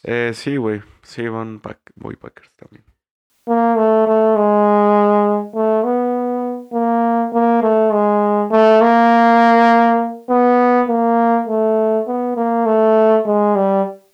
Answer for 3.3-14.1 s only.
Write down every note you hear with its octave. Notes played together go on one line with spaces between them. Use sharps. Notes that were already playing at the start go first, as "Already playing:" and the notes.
A#3
A3
A3
G#3
A3
B3
A#3
A#3
A3
G#3
A3
A#3
B3
A#3
A3
B3
A#3
A3
G#3
G3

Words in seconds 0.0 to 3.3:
Eh, sí, güey. Sí, van Pack voy Packers también.